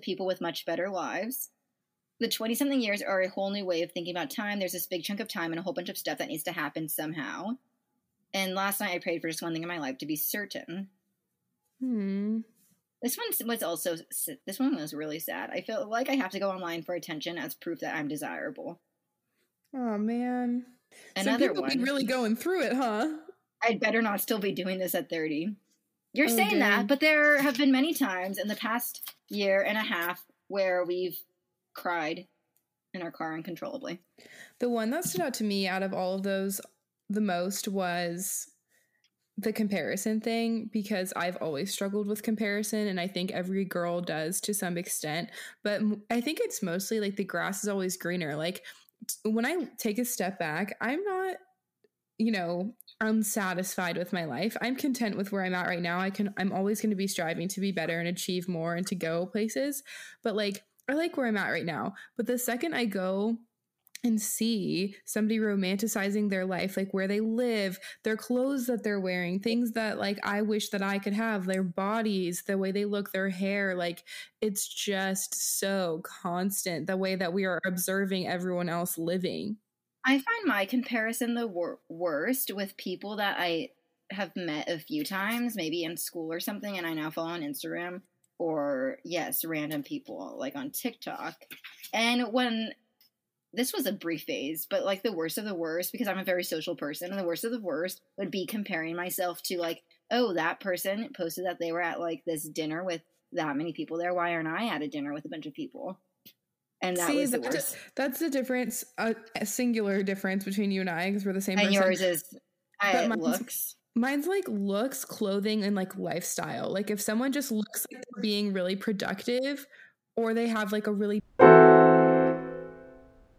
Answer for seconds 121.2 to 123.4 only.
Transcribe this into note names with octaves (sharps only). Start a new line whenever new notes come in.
E3 C4 F#4 A4 C5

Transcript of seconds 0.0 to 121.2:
people with much better lives. The 20 something years are a whole new way of thinking about time. There's this big chunk of time and a whole bunch of stuff that needs to happen somehow. And last night I prayed for just one thing in my life to be certain. Hmm. This one was also this one was really sad. I feel like I have to go online for attention as proof that I'm desirable. Oh man. Another people one. be really going through it, huh? I'd better not still be doing this at 30. You're Oh, saying that, but there have been many times in the past year and a half where we've cried in our car uncontrollably. The one that stood out to me out of all of those the most was the comparison thing because I've always struggled with comparison and I think every girl does to some extent but I think it's mostly like the grass is always greener. Like when I take a step back I'm not you know unsatisfied with my life. I'm content with where I'm at right now. I can I'm always going to be striving to be better and achieve more and to go places but like I like where I'm at right now. But the second I go and see somebody romanticizing their life like where they live their clothes that they're wearing things that like i wish that i could have their bodies the way they look their hair like it's just so constant the way that we are observing everyone else living I find my comparison the wor- worst with people that I have met a few times, maybe in school or something, and I now follow on Instagram or, yes, random people like on TikTok. And when this was a brief phase, but like the worst of the worst, because I'm a very social person, and the worst of the worst would be comparing myself to like, oh, that person posted that they were at like this dinner with that many people there. Why aren't I at a dinner with a bunch of people? and that See, was the that's, worst. that's the difference, uh, a singular difference between you and I, because we're the same And person. yours is I, mine's- looks. Mine's like looks, clothing, and like lifestyle. Like if someone just looks like they're being really productive, or they have like a really